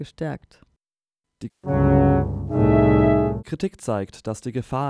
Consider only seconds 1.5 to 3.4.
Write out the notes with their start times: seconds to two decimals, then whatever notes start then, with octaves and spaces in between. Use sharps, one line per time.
1.67 G1 C#2 C#3 F#3
2.51 C2 A2 D#4 G#4 E5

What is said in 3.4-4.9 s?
Kritik zeigt, dass die Gefahr